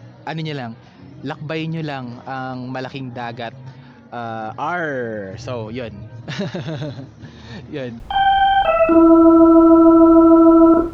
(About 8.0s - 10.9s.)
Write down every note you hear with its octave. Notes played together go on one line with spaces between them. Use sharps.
G5
E5
E4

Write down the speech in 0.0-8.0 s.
ano niya lang, lakbayin nyo lang ang malaking dagat. Uh, R. So, yun. yun.